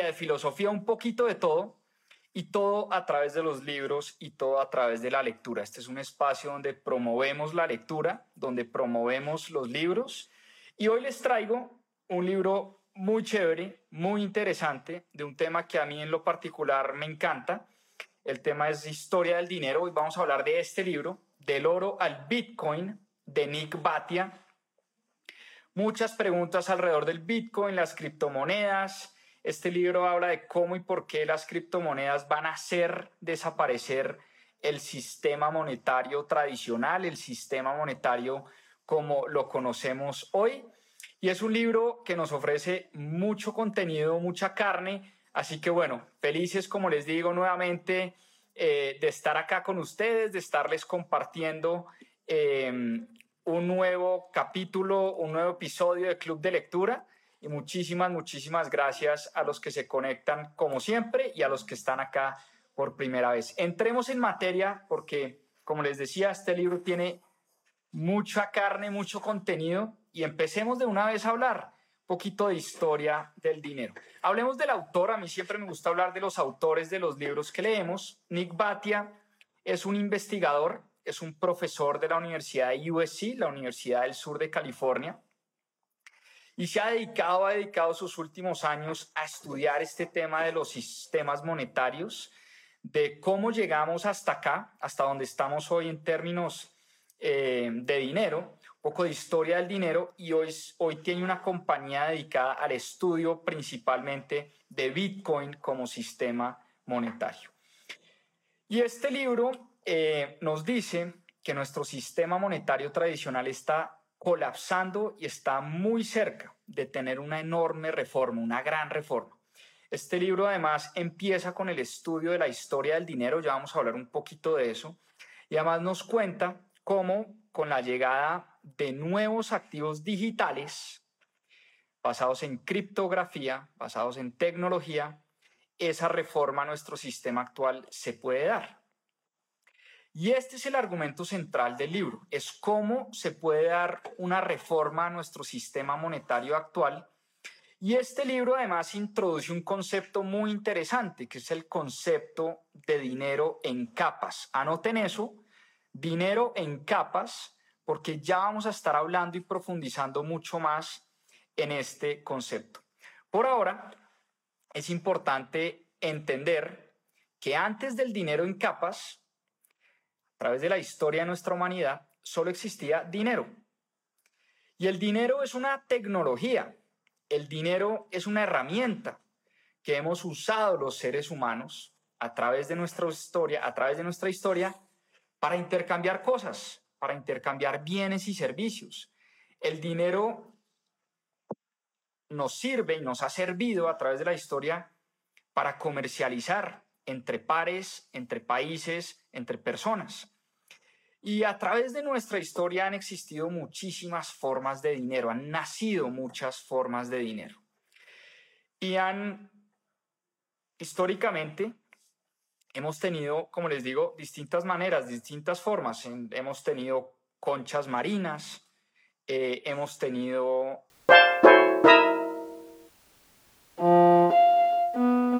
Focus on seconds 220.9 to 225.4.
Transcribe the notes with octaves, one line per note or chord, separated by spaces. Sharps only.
C5 D5 F5 A5
E4 F#4 A4 C5 C#5 G#5
E4 A#4 D#5 E5 A#5 D#6
F3
F5
B3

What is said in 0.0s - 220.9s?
de filosofía, un poquito de todo, y todo a través de los libros y todo a través de la lectura. Este es un espacio donde promovemos la lectura, donde promovemos los libros, y hoy les traigo un libro muy chévere, muy interesante, de un tema que a mí en lo particular me encanta. El tema es Historia del Dinero. Hoy vamos a hablar de este libro, Del oro al Bitcoin, de Nick Batia. Muchas preguntas alrededor del Bitcoin, las criptomonedas. Este libro habla de cómo y por qué las criptomonedas van a hacer desaparecer el sistema monetario tradicional, el sistema monetario como lo conocemos hoy. Y es un libro que nos ofrece mucho contenido, mucha carne. Así que bueno, felices, como les digo nuevamente, eh, de estar acá con ustedes, de estarles compartiendo eh, un nuevo capítulo, un nuevo episodio de Club de Lectura. Y muchísimas, muchísimas gracias a los que se conectan como siempre y a los que están acá por primera vez. Entremos en materia porque, como les decía, este libro tiene mucha carne, mucho contenido y empecemos de una vez a hablar un poquito de historia del dinero. Hablemos del autor, a mí siempre me gusta hablar de los autores de los libros que leemos. Nick Batia es un investigador, es un profesor de la Universidad de USC, la Universidad del Sur de California, y se ha dedicado, ha dedicado sus últimos años a estudiar este tema de los sistemas monetarios, de cómo llegamos hasta acá, hasta donde estamos hoy en términos eh, de dinero, poco de historia del dinero y hoy, hoy tiene una compañía dedicada al estudio principalmente de Bitcoin como sistema monetario. Y este libro eh, nos dice que nuestro sistema monetario tradicional está colapsando y está muy cerca de tener una enorme reforma, una gran reforma. Este libro además empieza con el estudio de la historia del dinero, ya vamos a hablar un poquito de eso, y además nos cuenta cómo con la llegada de nuevos activos digitales basados en criptografía, basados en tecnología, esa reforma a nuestro sistema actual se puede dar. Y este es el argumento central del libro, es cómo se puede dar una reforma a nuestro sistema monetario actual. Y este libro además introduce un concepto muy interesante, que es el concepto de dinero en capas. Anoten eso, dinero en capas porque ya vamos a estar hablando y profundizando mucho más en este concepto. Por ahora, es importante entender que antes del dinero en capas, a través de la historia de nuestra humanidad, solo existía dinero. Y el dinero es una tecnología, el dinero es una herramienta que hemos usado los seres humanos a través de nuestra historia, a través de nuestra historia, para intercambiar cosas, para intercambiar bienes y servicios. El dinero nos sirve y nos ha servido a través de la historia para comercializar entre pares, entre países, entre personas. Y a través de nuestra historia han existido muchísimas formas de dinero, han nacido muchas formas de dinero. Y han, históricamente, hemos tenido, como les digo, distintas maneras, distintas formas. hemos tenido conchas marinas, eh, hemos tenido